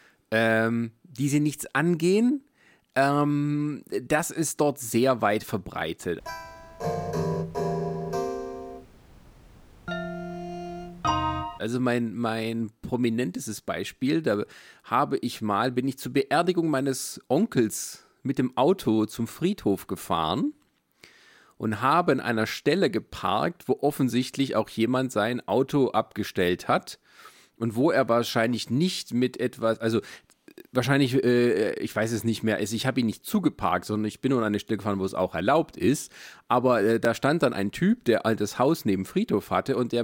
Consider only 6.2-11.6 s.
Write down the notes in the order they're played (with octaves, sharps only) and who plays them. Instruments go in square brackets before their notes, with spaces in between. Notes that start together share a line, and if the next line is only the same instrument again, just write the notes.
[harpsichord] E4 E5 G5
F#2 A#2 D3 D#3 F3
E2 G2 D3 D#3 F#3 B3
E2 A#2 C#3 G3
A#3 C4 G4
[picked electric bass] F3 [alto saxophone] F4 [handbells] E5 F6
[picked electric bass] E2 C3 [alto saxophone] D#4 [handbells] F5 C6 [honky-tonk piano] A#5 D#6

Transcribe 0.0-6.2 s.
ähm, die sie nichts angehen, ähm, das ist dort sehr weit verbreitet.